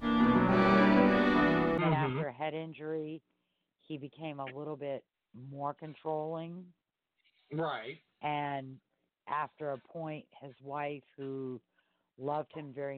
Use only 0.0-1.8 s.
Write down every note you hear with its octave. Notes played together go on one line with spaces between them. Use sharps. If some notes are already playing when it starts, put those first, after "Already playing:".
Already playing: E3 A#3 D4
B2
F#3
G3 C#4 E4 G4 B4 D5
A#3
G3
D4
B3
B3 D4 F#4
E3